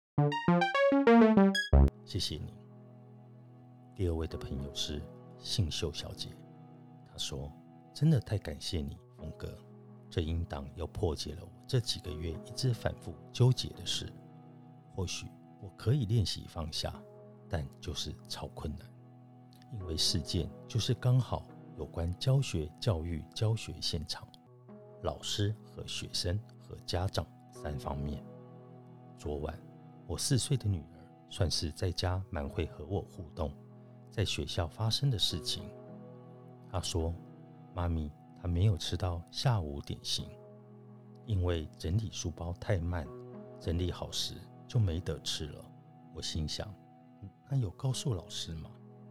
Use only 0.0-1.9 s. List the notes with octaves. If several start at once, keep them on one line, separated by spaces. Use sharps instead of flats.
D3
A#5
F3
G5
C#5
C#4
A#3
A3
G3
G#6
C#2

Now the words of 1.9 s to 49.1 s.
谢谢您。第二位的朋友是信秀小姐。他说：“真的太感谢你，风格，这应当又破解了我这几个月一直反复纠结的事。或许我可以练习放下，但就是超困难，因为事件就是刚好有关教学、教育、教学现场、老师和学生和家长三方面。昨晚我四岁的女儿算是在家蛮会和我互动，在学校发生的事情。”她说：“妈咪，还没有吃到下午点心，因为整理书包太慢，整理好时就没得吃了。”我心想：“那有告诉老师吗？”